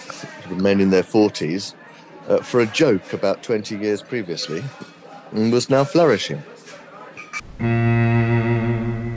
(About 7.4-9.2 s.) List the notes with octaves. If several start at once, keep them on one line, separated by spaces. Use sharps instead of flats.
A#2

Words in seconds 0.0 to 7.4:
men in their 40s uh, for a joke about 20 years previously and was now flourishing